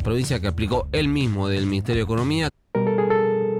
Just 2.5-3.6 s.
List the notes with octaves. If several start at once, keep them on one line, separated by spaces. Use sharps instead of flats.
B2 G3 A#4
A4
G#4
A4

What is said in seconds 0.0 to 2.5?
provincias que aplicó él mismo del Ministerio de Economía,